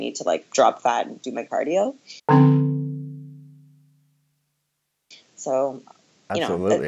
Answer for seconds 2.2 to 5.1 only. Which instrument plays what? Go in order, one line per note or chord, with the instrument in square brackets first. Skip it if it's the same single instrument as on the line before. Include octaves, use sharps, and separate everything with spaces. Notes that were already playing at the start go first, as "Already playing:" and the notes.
[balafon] D3 F3 C4 C#4 B5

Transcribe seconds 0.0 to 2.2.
need to like drop fat and do my cardio.